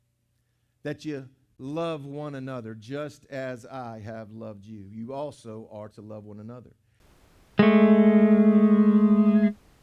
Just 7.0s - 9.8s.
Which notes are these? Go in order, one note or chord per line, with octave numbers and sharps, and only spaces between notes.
G#3 A3